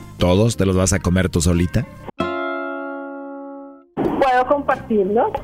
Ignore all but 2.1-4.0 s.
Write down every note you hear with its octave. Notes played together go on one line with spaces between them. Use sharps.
C#4 F4 E5 F5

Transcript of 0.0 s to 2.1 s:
¿Todos te los vas a comer tú solita?